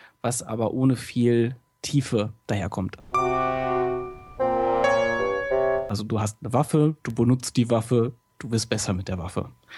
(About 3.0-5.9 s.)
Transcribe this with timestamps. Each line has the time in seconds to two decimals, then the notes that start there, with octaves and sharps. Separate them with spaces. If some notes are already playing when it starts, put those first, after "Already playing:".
3.14 C3 F#4 D6
4.39 A#2 C4
4.84 C#5
5.18 G2
5.50 C3